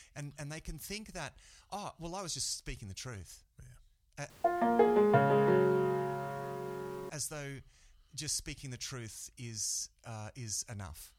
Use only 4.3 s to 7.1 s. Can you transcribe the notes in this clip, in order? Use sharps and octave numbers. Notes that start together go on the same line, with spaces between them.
F4
A#3
G#4
G#3
C#3
G#3
F#3